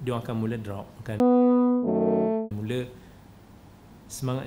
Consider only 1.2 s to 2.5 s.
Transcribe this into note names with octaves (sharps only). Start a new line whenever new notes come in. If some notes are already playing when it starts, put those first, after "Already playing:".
Already playing: B3
F#2 D#3 F#3 A3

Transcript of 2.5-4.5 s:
mula semangat